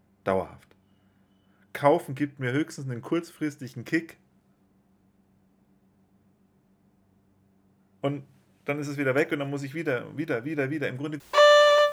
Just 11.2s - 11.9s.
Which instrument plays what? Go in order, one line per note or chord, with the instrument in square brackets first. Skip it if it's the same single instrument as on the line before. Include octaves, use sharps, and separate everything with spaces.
[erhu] D5